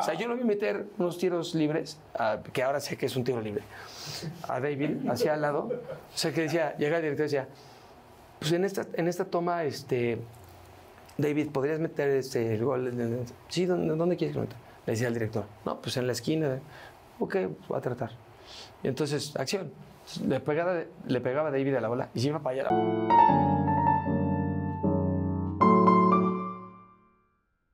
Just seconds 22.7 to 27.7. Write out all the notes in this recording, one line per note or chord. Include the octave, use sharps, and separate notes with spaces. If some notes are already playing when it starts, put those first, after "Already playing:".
Already playing: A2 F3 A3 F#5
A#5
A5
F#2 D3 G3 A#3 G#5
A5
A#5
A5
F#2 D3 G3 A#3
F#2 D#3 G#3
A2 F#3 A3 C6
C6
D6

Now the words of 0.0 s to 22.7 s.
O sea, yo lo vi meter unos tiros libres, que ahora sé que es un tiro libre, a David, hacia al lado. O sea, que decía, llega el director y decía, pues en esta, en esta toma, este, David, ¿podrías meter este, el gol? Sí, ¿dónde, dónde quieres que lo meta? Le decía al director, no, pues en la esquina. Ok, va a tratar. Y entonces, acción. Entonces, Le pegaba, le pegaba David a la bola y se iba para allá la